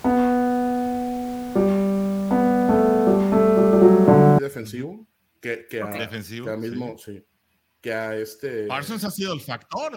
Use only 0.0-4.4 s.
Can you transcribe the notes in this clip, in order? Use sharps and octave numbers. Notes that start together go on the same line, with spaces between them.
B3
G3
B3
A3
G3
A3
G3
G3
F#3
D3